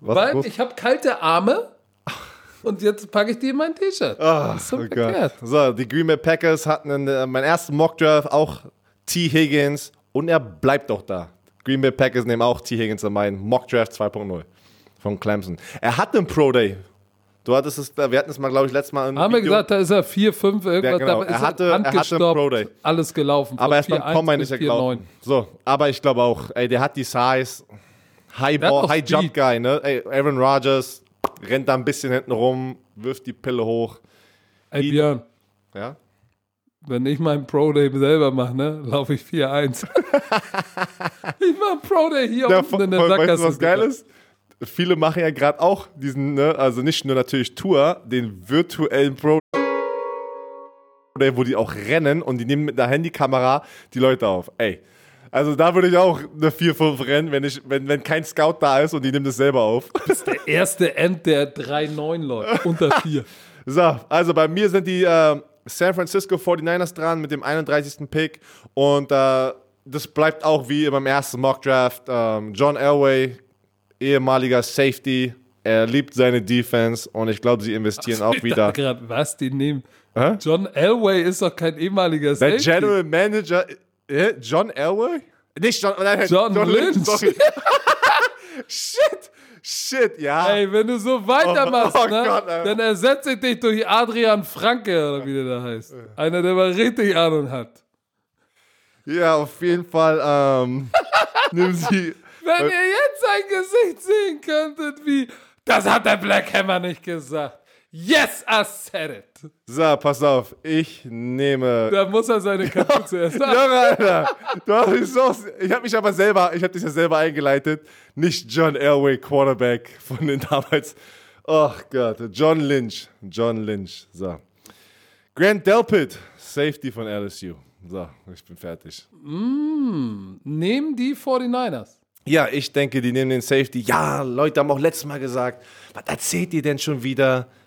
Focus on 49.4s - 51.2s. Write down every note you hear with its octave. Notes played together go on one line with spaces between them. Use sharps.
C#4 G#4 A#4 B4 C#5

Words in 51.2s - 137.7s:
Day, wo die auch rennen und die nehmen mit einer Handykamera die Leute auf. Ey. Also da würde ich auch eine 4-5 rennen, wenn, ich, wenn, wenn kein Scout da ist und die nimmt es selber auf. Der erste End, der 3-9 läuft, unter 4. So, also bei mir sind die äh, San Francisco 49ers dran mit dem 31. Pick und äh, das bleibt auch wie beim ersten Mock Draft. Ähm, John Elway, ehemaliger Safety, er liebt seine Defense und ich glaube, sie investieren auch wieder. Grad, was, die nehmen. Hä? John Elway ist doch kein ehemaliger Der Safety. General Manager, äh, John Elway? Nicht John, nein, John Lynch. sorry. shit, shit, ja. Ey, wenn du so weitermachst, Oh, oh ne, Gott, dann ersetze ich dich durch Adrian Franke, oder wie der da heißt. Einer, der mal richtig Ahnung hat. Ja, auf jeden Fall ähm, nehmen sie Wenn ihr jetzt sein Gesicht sehen könntet, wie, das hat der Black Hammer nicht gesagt. Yes, I said it. So, pass auf, ich nehme. Da muss er seine Kapuze erst Junge, Alter. Du hast so, ich habe mich aber selber, ich habe dich ja selber eingeleitet. Nicht John Elway, Quarterback von den damals. Oh Gott, John Lynch. John Lynch. So. Grant Delpit, Safety von LSU. So, ich bin fertig. Nehmen die 49ers. Ja, ich denke, die nehmen den Safety. Ja, Leute haben auch letztes Mal gesagt, was erzählt ihr denn schon wieder?